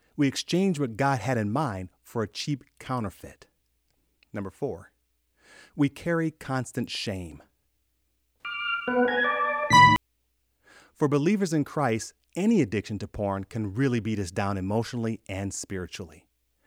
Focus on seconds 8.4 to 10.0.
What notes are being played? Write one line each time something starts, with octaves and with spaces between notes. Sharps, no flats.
D6 F6
B3 B4 F#5
G#5 A#5 G#6
D5 A5 D6
A2 D#3 B5 B6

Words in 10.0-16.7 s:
For believers in Christ, any addiction to porn can really beat us down emotionally and spiritually.